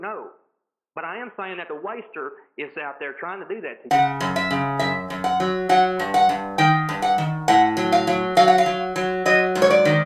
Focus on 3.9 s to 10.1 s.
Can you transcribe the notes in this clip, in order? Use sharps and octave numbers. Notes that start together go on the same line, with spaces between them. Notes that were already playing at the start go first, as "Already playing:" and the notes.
C#3 F#5
F#2
E5
C#3
F#2 E5
F#2
F#5
F#3
F#3 F#5
G2
F#5
G2
D#3 G5
G2
F#5
D#3
A2 F#5
F#3
F5
F#3
F#3 F5
F#5
F5
F#3
F#3
F#3 D#5
G#2
C#5
D5
D#3